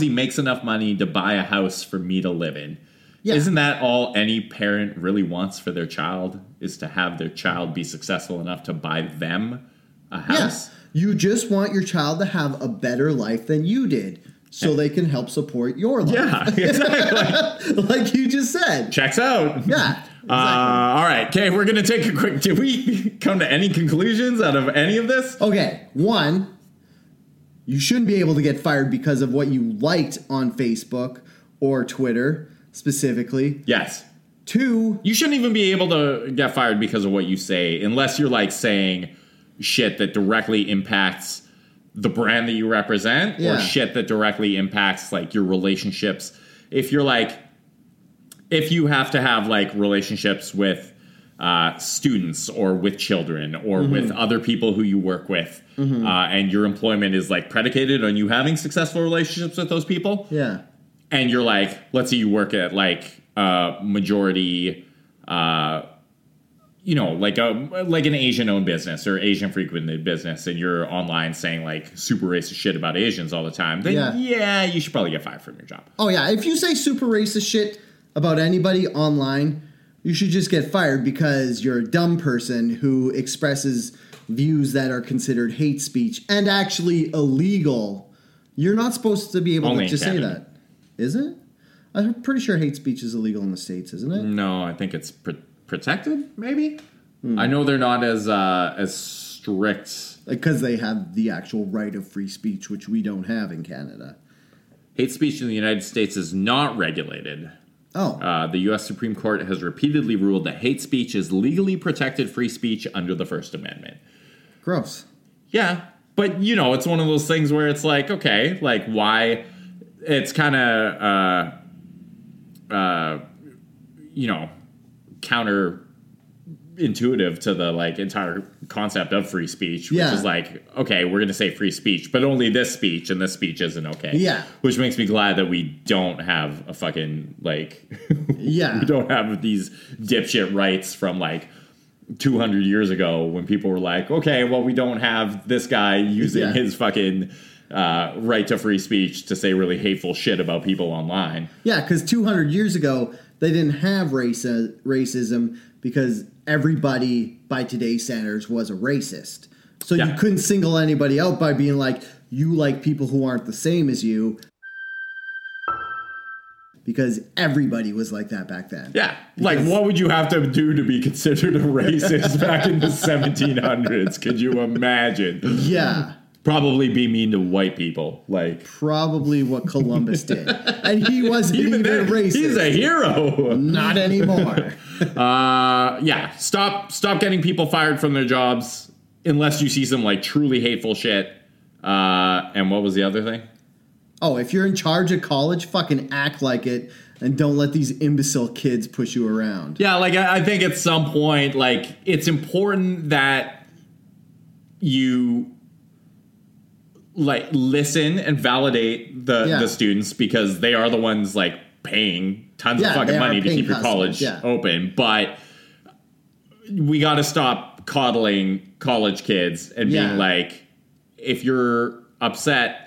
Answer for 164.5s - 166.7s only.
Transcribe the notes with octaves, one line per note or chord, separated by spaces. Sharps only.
G6
E6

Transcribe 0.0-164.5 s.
he makes enough money to buy a house for me to live in. Yeah. Isn't that all any parent really wants for their child? Is to have their child be successful enough to buy them a house? Yes. You just want your child to have a better life than you did, so they can help support your life. Yeah, exactly. like you just said. Checks out. Yeah. Uh, all right, okay, we're gonna take a quick. Did we come to any conclusions out of any of this? Okay, one, you shouldn't be able to get fired because of what you liked on Facebook or Twitter specifically. Yes. Two, You shouldn't even be able to get fired because of what you say, unless you're like saying shit that directly impacts the brand that you represent, Yeah. or shit that directly impacts like your relationships. If you're like, if you have to have like relationships with uh, students or with children or Mm-hmm. with other people who you work with, uh, and your employment is like predicated on you having successful relationships with those people, yeah. and you're like, let's say you work at like a majority, uh, you know, like a like an Asian owned business or Asian frequented business, and you're online saying like super racist shit about Asians all the time, then Yeah. yeah, you should probably get fired from your job. Oh, yeah. If you say super racist shit about anybody online, you should just get fired because you're a dumb person who expresses views that are considered hate speech and actually illegal You're not supposed to be able Only to just say that, is it? I'm pretty sure hate speech is illegal in the states, isn't it? No, I think it's pr- protected. Maybe. Hmm. I know they're not as uh, as strict. Because they have the actual right of free speech, which we don't have in Canada. Hate speech in the United States is not regulated. Oh, Uh, the U.S. Supreme Court has repeatedly ruled that hate speech is legally protected free speech under the First Amendment. gross. Yeah, but you know, it's one of those things where it's like, okay, like why? It's kind of, uh, uh, you know, counter intuitive to the like entire concept of free speech, which Yeah. is like, okay, we're going to say free speech, but only this speech, and this speech isn't okay. Yeah. which makes me glad that we don't have a fucking like, Yeah. we don't have these dipshit rights from like 200 years ago when people were like, okay, well, we don't have this guy using Yeah. his fucking uh, right to free speech to say really hateful shit about people online. Yeah, because 200 years ago, they didn't have race, racism because everybody, by today's standards, was a racist. So you couldn't single anybody out by being like, you like people who aren't the same as you